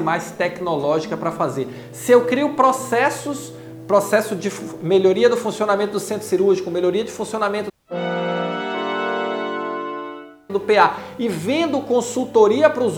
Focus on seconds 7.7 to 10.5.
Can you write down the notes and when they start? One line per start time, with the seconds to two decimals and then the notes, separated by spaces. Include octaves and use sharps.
7.91 F3 G3 A#3 D4 E5 F#5
8.74 D3 F4